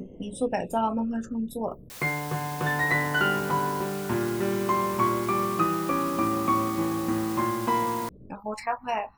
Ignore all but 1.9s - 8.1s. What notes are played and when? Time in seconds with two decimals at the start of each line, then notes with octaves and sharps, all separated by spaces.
2.01 D3 C7
2.31 D3
2.61 D3
2.66 A6
2.79 A#6
2.91 D3 B6
3.14 F#6
3.20 G3 F6
3.50 D3 B5
3.80 G3
4.09 A#2
4.40 G3
4.69 G3 C6
4.99 A#2 C#6
5.29 G3 D6
5.59 E3 D#6
5.89 C#4 D6
6.18 A2 D6
6.48 A2 C#6
6.78 E3
7.08 A2
7.37 A#2 C6
7.67 A#3 B5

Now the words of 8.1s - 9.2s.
然后插画